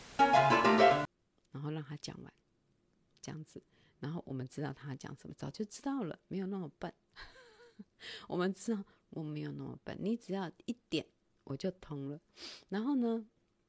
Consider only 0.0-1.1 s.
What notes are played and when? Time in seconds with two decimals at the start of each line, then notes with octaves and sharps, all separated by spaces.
0.19 C#4 A#4
0.33 C#3 D4 F4 E5 F5 G#5
0.50 E4 F4 A4 B4 D5
0.64 A3 D#4 F4 G4 A#4
0.78 G4 A4 C5 E5 F5
0.91 D3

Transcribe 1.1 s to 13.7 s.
然后让他讲完，这样子，然后我们知道他讲什么，早就知道了，没有那么笨。我们知道我没有那么笨，你只要一点我就通了。然后呢，